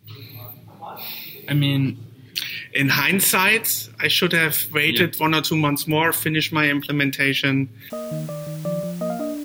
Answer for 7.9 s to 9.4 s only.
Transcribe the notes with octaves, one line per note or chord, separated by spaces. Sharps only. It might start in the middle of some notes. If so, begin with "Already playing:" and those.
A#3 D#5
D#3
D#3 D5
D#3
F3 D5
F3
A#3 D#5
F5
D4 D#5